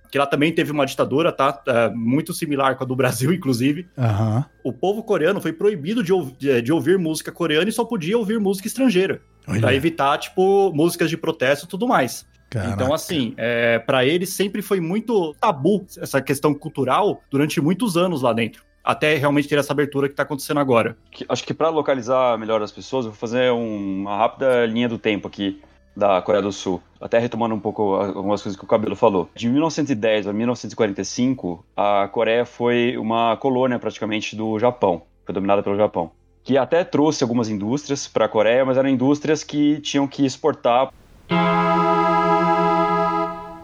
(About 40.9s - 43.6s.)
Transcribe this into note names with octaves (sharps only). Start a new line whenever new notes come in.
F3 E4 G#4